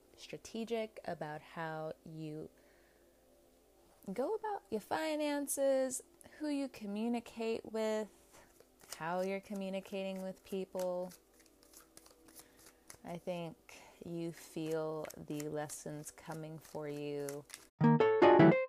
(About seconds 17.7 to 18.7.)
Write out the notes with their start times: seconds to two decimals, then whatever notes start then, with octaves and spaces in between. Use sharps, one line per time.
17.81 D#3 A#3
18.00 A4 C#5
18.22 D4 F4 F#4 G#4 D5 D#5
18.39 D#3 E3 F#3 A3 E4 G4
18.51 C5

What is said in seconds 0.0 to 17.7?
strategic about how you go about your finances, who you communicate with, how you're communicating with people. I think you feel the lessons coming for you